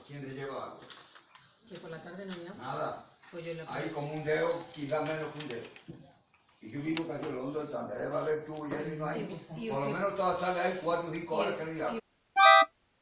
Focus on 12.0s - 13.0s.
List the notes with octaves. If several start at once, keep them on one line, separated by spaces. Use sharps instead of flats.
E5 G5 D6 D#6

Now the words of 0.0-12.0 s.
¿Quién le lleva agua? Que por la tarde no hay agua. Nada. Pues yo le Hay como un dedo, quizás menos que un dedo. Y yo vivo casi el hondo del a ver tú y él y no hay. ¿Y Por lo usted? menos todas las tardes hay cuatro o cinco horas que no hay ¿Y agua.